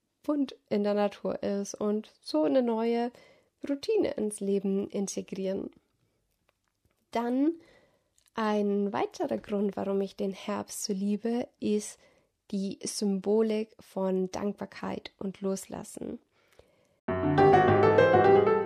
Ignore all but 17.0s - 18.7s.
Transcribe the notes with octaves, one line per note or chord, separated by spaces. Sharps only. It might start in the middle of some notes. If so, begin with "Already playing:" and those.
F#2
D3
G#1 G4
G#1 F#4
G#2 G4
E3 A4
E3 C5
G#2 F#4
G3 G4
G#4
A4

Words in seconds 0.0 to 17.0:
bunt in der Natur ist und so eine neue Routine ins Leben integrieren. Dann ein weiterer Grund, warum ich den Herbst so liebe, ist die Symbolik von Dankbarkeit und Loslassen.